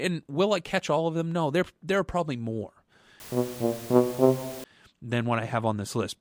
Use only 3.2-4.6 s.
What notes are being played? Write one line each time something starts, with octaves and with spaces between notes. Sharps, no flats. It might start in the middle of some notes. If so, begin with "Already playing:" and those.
B2
A#2
B2
C3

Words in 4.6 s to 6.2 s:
than what I have on this list.